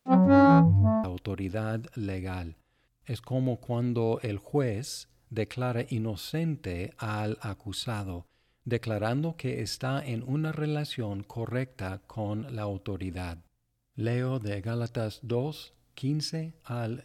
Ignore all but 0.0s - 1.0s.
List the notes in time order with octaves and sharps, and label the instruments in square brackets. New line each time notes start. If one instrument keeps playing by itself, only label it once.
[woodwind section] F#3 [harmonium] C4
[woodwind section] G2 [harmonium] C#4
[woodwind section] E3
G2
A3